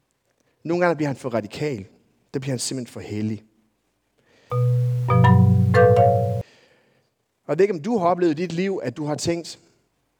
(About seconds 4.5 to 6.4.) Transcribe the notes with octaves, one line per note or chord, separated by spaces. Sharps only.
B2
G2 B2 F3
G2 F#3 B5
A2 A4 B4 F5 D6 G6
C#5 F5